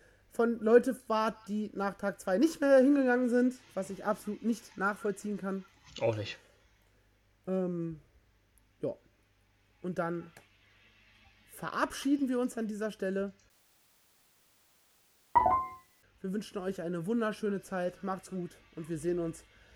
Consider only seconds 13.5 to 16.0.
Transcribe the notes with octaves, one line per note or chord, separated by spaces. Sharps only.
B5
A5
F#5
C6